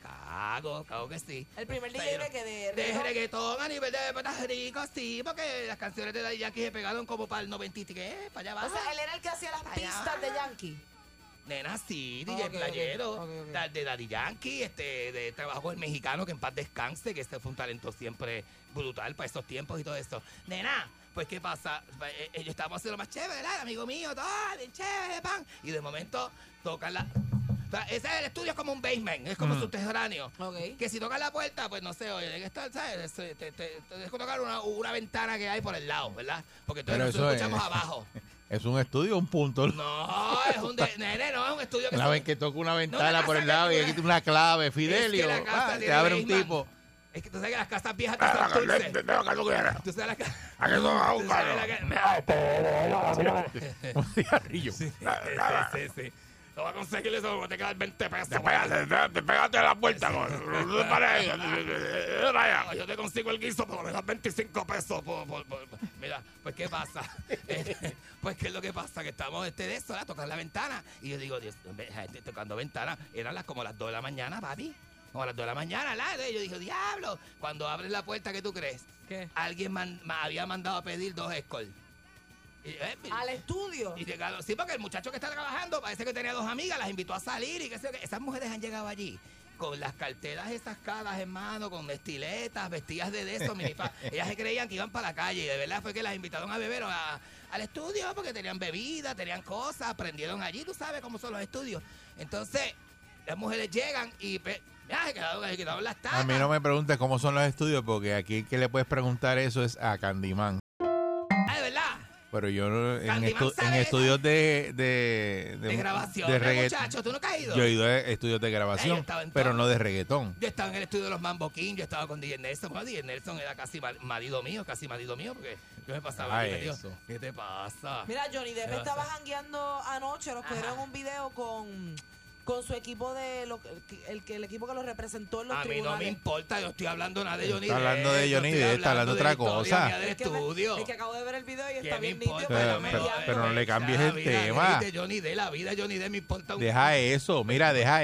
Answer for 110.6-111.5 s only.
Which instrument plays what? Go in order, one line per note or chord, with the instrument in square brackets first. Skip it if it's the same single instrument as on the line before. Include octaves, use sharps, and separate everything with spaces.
[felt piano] F4 E5
[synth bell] F#3 G3 G5 [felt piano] A#6 C7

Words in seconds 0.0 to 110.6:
Cago, cago que sí. El primer DJ Pero de que de de reggaetón. a nivel de Puerto Rico, sí, porque las canciones de Daddy Yankee se pegaron como para el 93, para allá O abajo. sea, él era el que hacía las pistas de Yankee. Nena, sí, DJ Playero, de Daddy Yankee, este, de trabajo el mexicano, que en paz descanse, que este fue un talento siempre brutal para esos tiempos y todo eso. Nena, pues ¿qué pasa? Eh, Ellos estábamos haciendo más chévere, ¿verdad? Amigo mío, todo, bien chévere, pan. Y de momento tocan la... o sea, ese es el estudio es como un basement, es como Mm. subterráneo. Ok. Que si tocan la puerta, pues no sé, oye, que estar, ¿sabes? Te, te, te- te dejo tocar una, una ventana que hay por el lado, ¿verdad? Porque entonces Pero nosotros eso es- escuchamos abajo. Es un estudio, un punto. No, es un... De, nene, no, es un estudio que Una son- vez que toca una ventana por el lado y que- aquí tiene una clave, Fidelio, Es que la casa ah, te abre un tipo. Es que tú sabes que las casas viejas te son dulces. Tú sabes las casas. Aquí a la que- Un cigarrillo. Sí, sí, sí. Te voy a conseguir eso, porque te quedan 20 pesos. Pégate, pégate a la puerta. te. Yo te consigo el guiso, pero me das 25 pesos. por- por- por- Mira, pues ¿qué pasa? Eh, pues ¿qué es lo que pasa? Que estamos este de eso, ¿verdad? Tocar la ventana. Y yo digo, Dios, gente tocando ventana. Eran las como las 2 de la mañana, papi. Como a las 2 de la mañana, ¿la? Y yo dije, diablo. Cuando abres la puerta, ¿qué tú crees? ¿Qué? Alguien man- ma- había mandado a pedir dos escol. Eh, Al estudio. y llegaron, sí, porque el muchacho que está trabajando parece que tenía dos amigas, las invitó a salir y qué sé yo qué. Esas mujeres han llegado allí con las carteras esas caras, hermano, con estiletas, vestidas de, eso. Ellas se creían que iban para la calle y de verdad fue que las invitaron a beber a- al estudio porque tenían bebida, tenían cosas, aprendieron allí, tú sabes cómo son los estudios. Entonces, las mujeres llegan y ya, se quedaron, se quedaron las tacas. A mí no me preguntes cómo son los estudios, porque aquí el que le puedes preguntar eso es a Candyman.